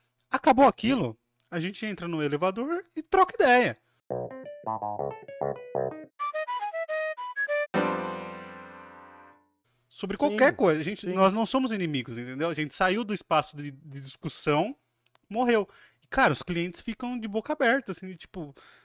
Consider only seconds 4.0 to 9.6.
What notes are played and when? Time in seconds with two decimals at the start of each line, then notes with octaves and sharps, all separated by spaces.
4.10 B1
4.31 C4
4.45 D5
4.66 A2
4.82 G#2
4.99 C#2
5.11 A4
5.28 C#5
5.41 C#2
5.56 B4
5.75 C2
5.91 D#4
6.20 D6
6.34 D#5
6.47 B5
6.61 G#5
6.72 E5
6.88 D#5
7.17 B5
7.36 G#6
7.48 D5
7.74 F2 G3 B3 C4 D4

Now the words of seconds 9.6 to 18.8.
Sobre qualquer Sim, coisa. A gente, sim. nós não somos inimigos, entendeu? A gente saiu do espaço de, de discussão, morreu. E, cara, os clientes ficam de boca aberta, assim, tipo,